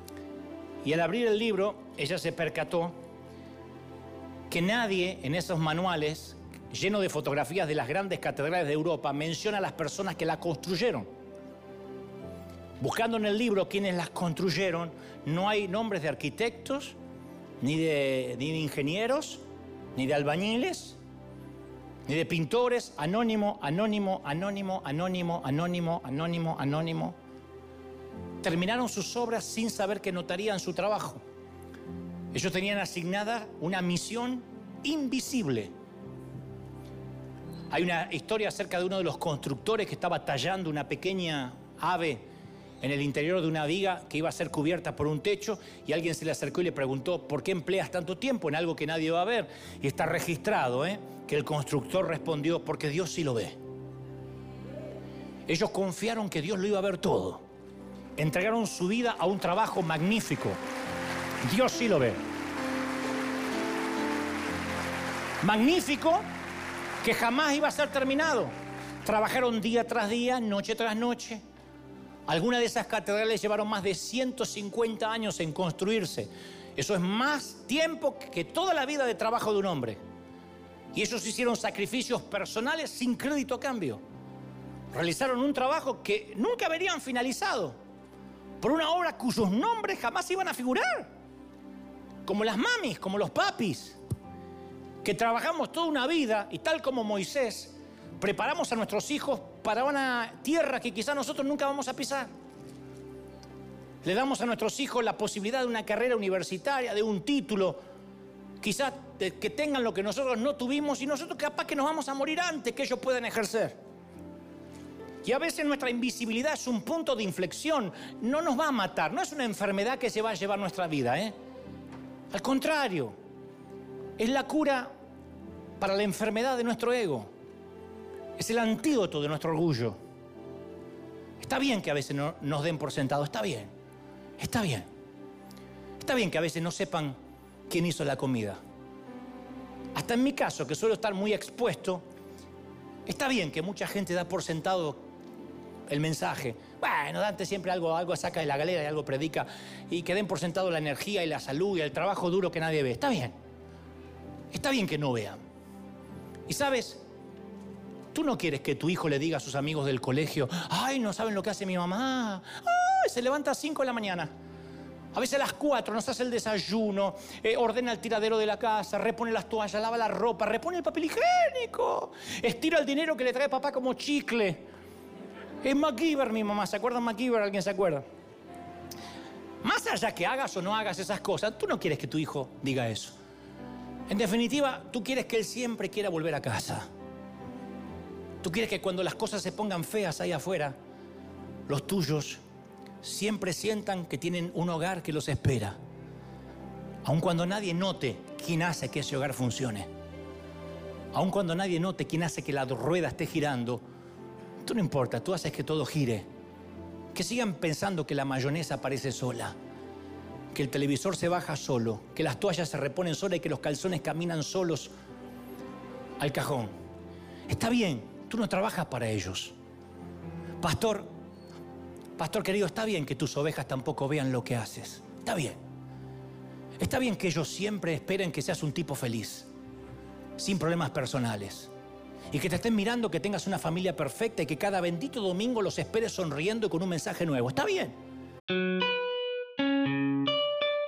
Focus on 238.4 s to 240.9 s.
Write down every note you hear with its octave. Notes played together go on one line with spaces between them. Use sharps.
F#3
B4
C#4
C#3
D5
D5